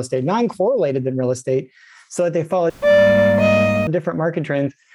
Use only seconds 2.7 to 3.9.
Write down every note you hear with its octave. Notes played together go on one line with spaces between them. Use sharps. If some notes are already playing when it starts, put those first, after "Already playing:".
G#2 G3 A#3 D5
D#5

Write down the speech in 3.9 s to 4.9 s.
different market trends?